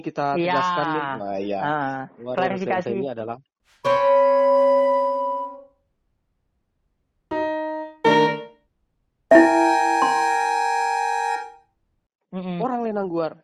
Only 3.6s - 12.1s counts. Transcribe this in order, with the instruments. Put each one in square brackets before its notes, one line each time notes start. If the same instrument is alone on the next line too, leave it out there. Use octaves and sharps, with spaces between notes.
[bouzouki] C4 C#4 C#5 [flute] B5
[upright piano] D#4
[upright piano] D#3 A3 D4 [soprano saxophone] A#4
[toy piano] E4 E5 [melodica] A#4 G5 G#5
[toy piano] C6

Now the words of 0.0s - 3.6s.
kita tegaskan ya. nah, ya. Uh, klarifikasi ini adalah